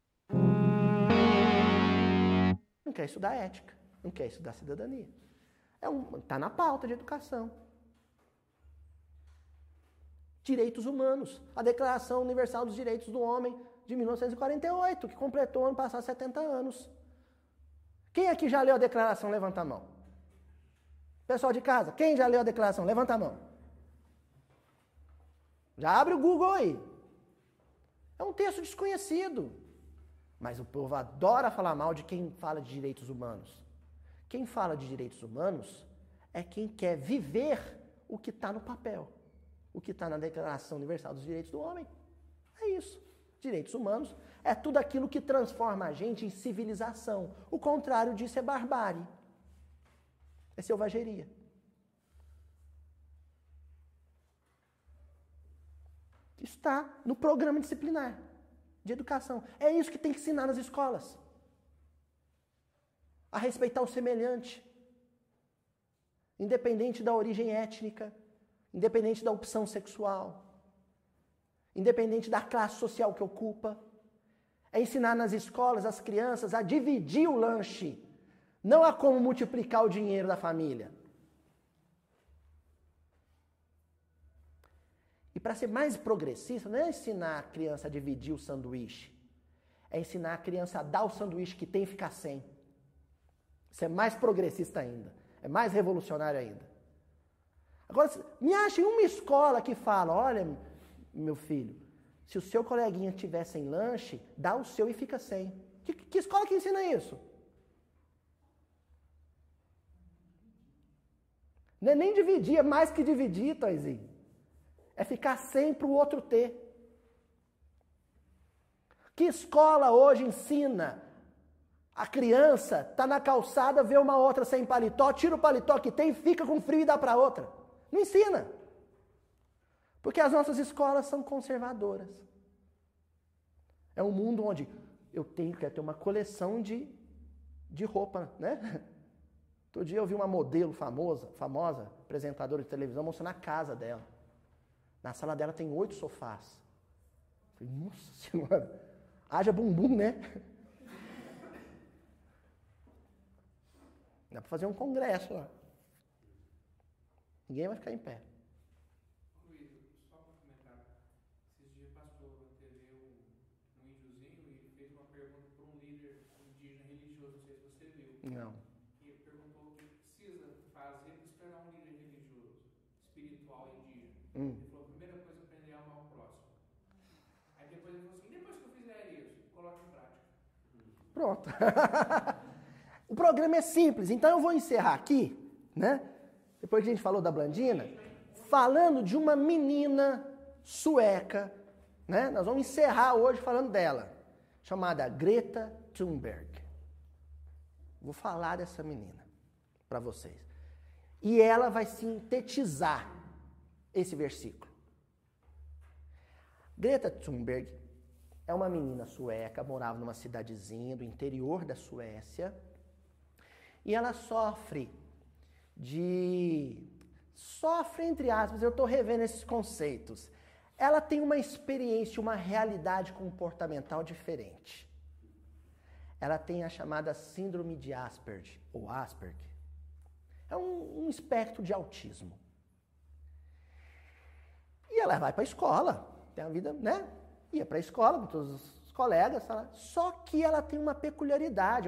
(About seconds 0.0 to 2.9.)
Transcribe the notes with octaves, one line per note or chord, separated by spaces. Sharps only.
C3 F3 G3 G#3
F#2 A#3 F#4